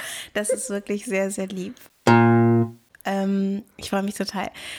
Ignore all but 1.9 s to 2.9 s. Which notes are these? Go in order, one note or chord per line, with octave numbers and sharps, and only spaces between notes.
A#2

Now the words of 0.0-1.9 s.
Das ist wirklich sehr, sehr lieb.